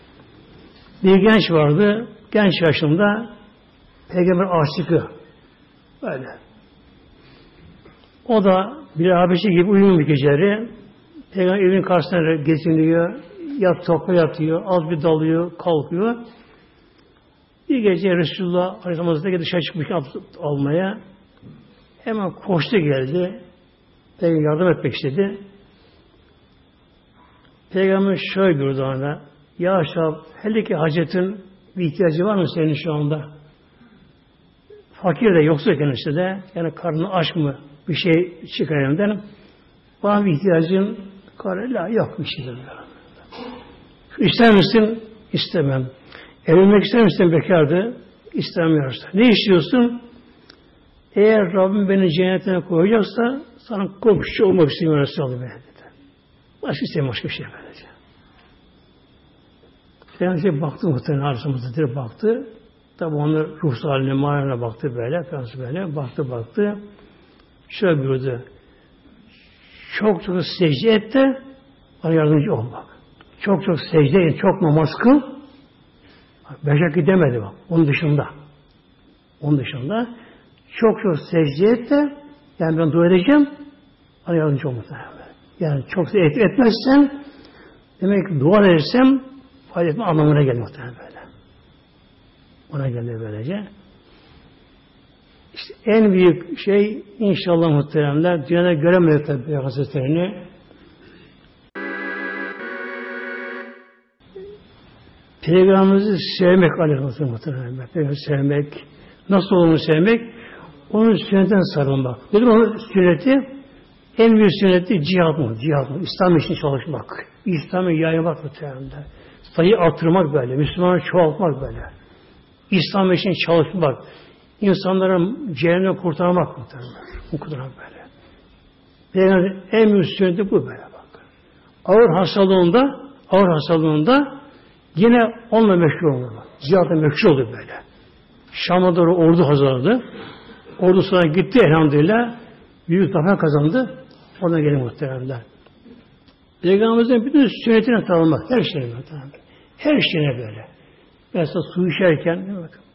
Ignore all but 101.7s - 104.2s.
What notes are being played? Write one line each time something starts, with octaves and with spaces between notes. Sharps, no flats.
G3 C#4 E4 G4 G#4 B4
A#3 B3 F#4 G4 C#5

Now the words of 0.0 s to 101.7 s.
Bir genç vardı, genç yaşında peygamber aşıkı. Böyle. O da bir abisi gibi uyum bir geceleri peygamber evin karşısında geziniyor, yat toprağa yatıyor, az bir dalıyor, kalkıyor. Bir gece Resulullah Aleyhisselam dışarı çıkmış almaya. Hemen koştu geldi. Peygamber yardım etmek istedi. Peygamber şöyle buyurdu ona. Ya Aşab, hele ki hacetin bir ihtiyacı var mı senin şu anda? Fakir de yoksa kendisi de. Yani karnı aç mı? Bir şey çıkarayım derim. Bana bir ihtiyacın karıyla yok bir şey dedim. İster misin? İstemem. Evlenmek ister misin bekardı? İstemiyorsa. Ne istiyorsun? Eğer Rabbim beni cennetine koyacaksa sana komşu olmak istiyorum Resulullah dedi. Başka istemiyorum başka bir şey böylece. Peygamber baktı muhtemelen arsamızda baktı. Tabi onlar ruhsal haline, manevine baktı böyle, Peygamber böyle, baktı baktı. Şöyle buyurdu. Çok çok secde et de bana yardımcı ol. Çok çok secde et, çok namaz kıl. Beş vakit demedi bak. Onun dışında. Onun dışında çok çok secde et de yani ben dua edeceğim bana yardımcı ol. Yani çok et, etmezsen demek ki dua edersem fayda etme anlamına gelir muhtemelen böyle. Ona gelir böylece. İşte en büyük şey inşallah muhteremler dünyada göremedik tabi Peygamber